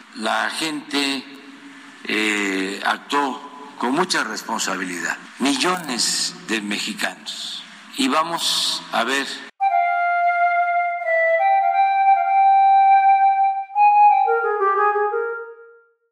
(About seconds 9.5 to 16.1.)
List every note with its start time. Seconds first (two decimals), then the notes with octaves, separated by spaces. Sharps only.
9.60 G5
9.70 F5
11.00 F5
11.05 E5
11.39 G5
11.61 F5
11.72 G5
12.06 G5
12.15 F5
12.25 G5
13.75 G#5
13.91 G#5
14.10 G5
14.26 A#4
14.43 G#4
14.59 G4
14.76 G#4
14.94 G#4
15.11 A#4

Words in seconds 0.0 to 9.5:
La gente eh, actuó con mucha responsabilidad. Millones de mexicanos. Y vamos a ver